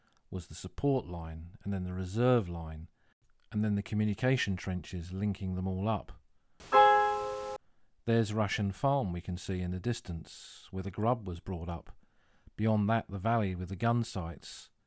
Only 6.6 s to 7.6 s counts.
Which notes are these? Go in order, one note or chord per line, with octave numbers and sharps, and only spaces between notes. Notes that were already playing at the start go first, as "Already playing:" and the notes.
G#4 C5 G#5 E6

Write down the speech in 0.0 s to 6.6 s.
was the support line, and then the reserve line, and then the communication trenches linking them all up.